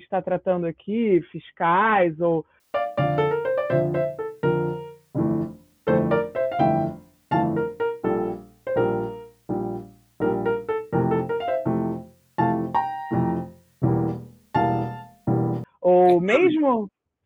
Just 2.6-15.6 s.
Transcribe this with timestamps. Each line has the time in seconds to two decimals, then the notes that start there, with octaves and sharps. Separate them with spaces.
2.74 D5 F5
2.97 F2 D3 F3 D5 F5
3.18 A4
3.31 A#4
3.45 C5
3.58 D5
3.70 F2 D3 F3 C5 E5
3.94 C5 E5
4.19 A4
4.43 F2 D3 F3 A#4
5.15 G1 F2 E3 A3
5.87 G1 F2 E3 A3 A4 C5
6.11 A#4 D5
6.35 C5 E5
6.52 F5
6.59 G1 F2 E3 A3 E5 G5
7.31 G1 F2 E3 A3 F5 A5
7.56 A#4
7.80 A#4
8.03 A#1 A#2 G3 A4
8.67 C5
8.76 A#1 A#2 G3 A#4
9.49 A#1 A#2 G3
10.20 A#1 A#2 G3 A#4
10.46 A#4
10.69 A4
10.93 F2 C3 E3 A3 A#4
11.11 A4
11.29 A#4
11.40 F5
11.48 C5 E5
11.65 F2 C3 E3 A3
12.38 F2 C3 E3 A3 F5 A5
12.74 G5 A#5
13.11 F2 C3 E3 A3
13.82 E1 E2 E3 G3 A#3
14.54 E1 E2 E3 G3 A#3 F5 A5
15.27 E1 E2 E3 G3 A#3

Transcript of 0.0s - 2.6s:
está tratando aqui, fiscais ou,